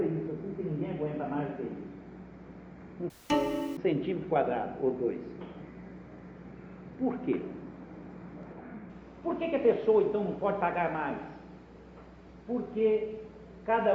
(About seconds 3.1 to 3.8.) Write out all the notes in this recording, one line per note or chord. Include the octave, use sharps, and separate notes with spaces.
C#4 D4 E4 G#4 C#5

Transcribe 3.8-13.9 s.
centímetro quadrado ou dois. Por quê? Por que, que a pessoa então não pode pagar mais? Porque cada